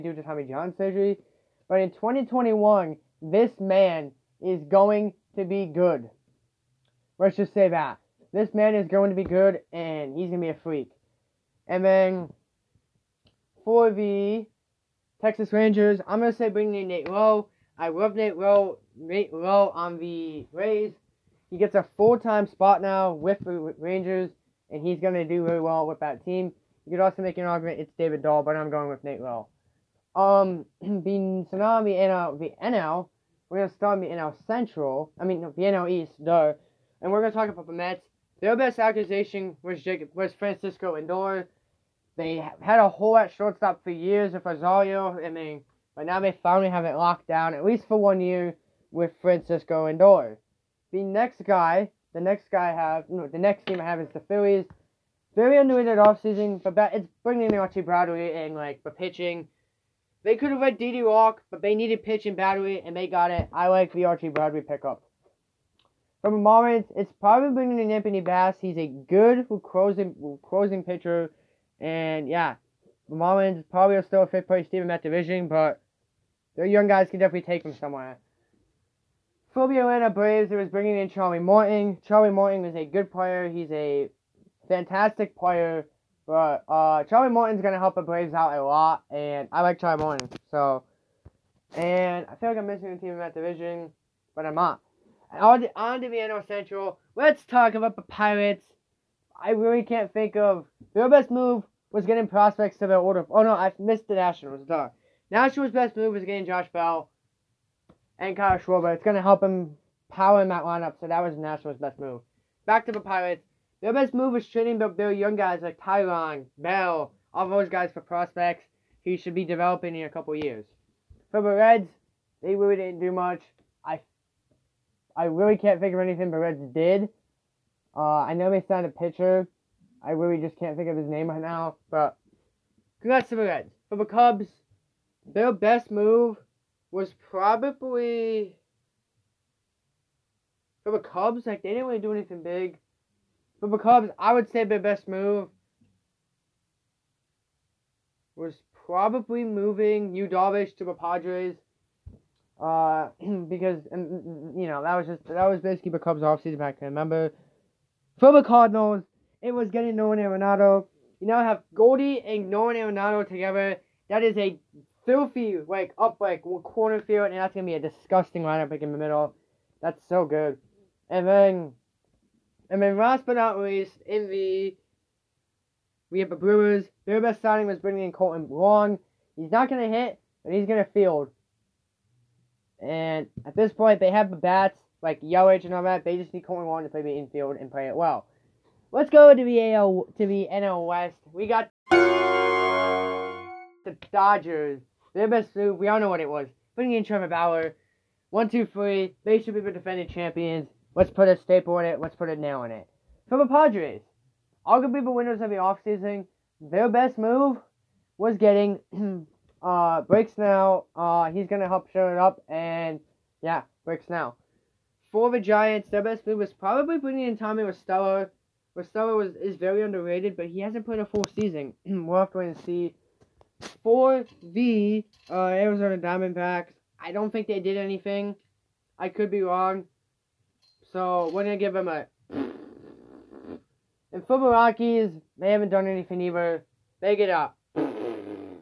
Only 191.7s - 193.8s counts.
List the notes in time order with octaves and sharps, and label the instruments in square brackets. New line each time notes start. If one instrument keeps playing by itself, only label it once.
[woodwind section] F#2 [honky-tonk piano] F4 [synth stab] F#5 C#7 [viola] C6 C#6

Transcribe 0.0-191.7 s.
due to Tommy John surgery. But in 2021, this man is going to be good. Let's just say that. This man is going to be good, and he's going to be a freak. And then for the Texas Rangers, I'm going to say bringing in Nate Lowe. I love Nate Lowe, Nate Lowe on the Rays. He gets a full-time spot now with the Rangers, and he's going to do really well with that team. You could also make an argument it's David Dahl, but I'm going with Nate Lowe. Um, being so now the NL, the we're gonna start the NL Central. I mean, the NL East, duh. And we're gonna talk about the Mets. Their best acquisition was Jacob, was Francisco Lindor. They had a hole at shortstop for years with Rosario. I mean, but now they finally have it locked down, at least for one year, with Francisco Lindor. The next guy, the next guy I have, no, the next team I have is the Phillies. Very underrated offseason, but that, it's bringing in Archie Bradley and like the pitching. They could have let Didi walk, but they needed pitch and battery, and they got it. I like the Archie Bradley pickup. From the Marlins, it's probably bringing in Anthony Bass. He's a good closing closing pitcher, and yeah, the Marlins probably are still a fifth place team in that division, but their young guys can definitely take them somewhere. For the Atlanta Braves, it was bringing in Charlie Morton. Charlie Morton is a good player. He's a fantastic player. But uh, Charlie Morton's gonna help the Braves out a lot, and I like Charlie Morton. So, and I feel like I'm missing a team in that division, but I'm not. And on on to the NL Central. Let's talk about the Pirates. I really can't think of their best move was getting prospects to their order. Oh no, I missed the Nationals. Duh. Nationals' best move was getting Josh Bell and Kyle Schwarber. It's gonna help him power in that lineup. So that was Nationals' best move. Back to the Pirates. Their best move is trading their young guys like Taillon, Bell, all those guys for prospects he should be developing in a couple years. For the Reds, they really didn't do much. I I really can't think of anything the Reds did. Uh, I know they signed a pitcher. I really just can't think of his name right now. But congrats to the Reds. For the Cubs, their best move was probably for the Cubs. Like they didn't really do anything big. For the Cubs, I would say their best move was probably moving Yu Darvish to the Padres. Uh, because and you know that was just that was basically the Cubs offseason back then. Remember, for the Cardinals, it was getting Nolan Arenado. You now have Goldie and Nolan Arenado together. That is a filthy like up like one corner field, and that's gonna be a disgusting lineup like in the middle. That's so good. And then and then last but not least, in the we have the Brewers. Their best signing was bringing in Kolten Wong. He's not gonna hit, but he's gonna field. And at this point, they have the bats like Yelich and all that. They just need Kolten Wong to play the infield and play it well. Let's go to the AL to the NL West. We got